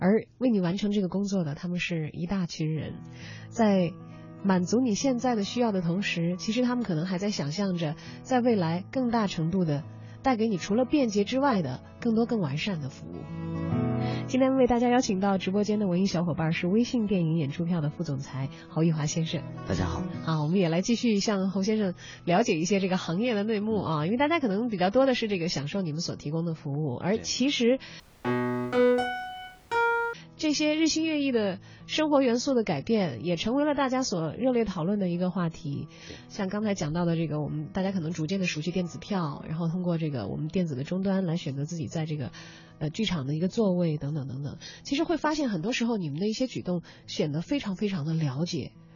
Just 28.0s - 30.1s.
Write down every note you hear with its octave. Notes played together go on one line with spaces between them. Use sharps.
B2
B3
F#5
A#4